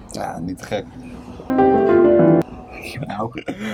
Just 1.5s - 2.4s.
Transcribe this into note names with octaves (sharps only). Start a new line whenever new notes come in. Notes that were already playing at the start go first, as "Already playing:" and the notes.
Already playing: C4 D#4
G4
A3
F4
D4
E3